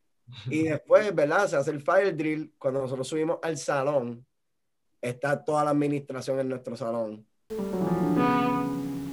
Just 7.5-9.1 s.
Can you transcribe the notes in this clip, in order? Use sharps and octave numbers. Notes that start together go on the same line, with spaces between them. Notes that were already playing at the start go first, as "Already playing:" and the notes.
Already playing: A3
G3
F#3
E3
F3
D3
C#3 B3